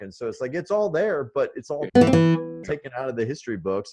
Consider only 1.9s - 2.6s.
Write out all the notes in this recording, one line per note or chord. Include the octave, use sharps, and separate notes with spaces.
B3
E3
C4
E3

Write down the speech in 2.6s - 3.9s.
taken out of the history books.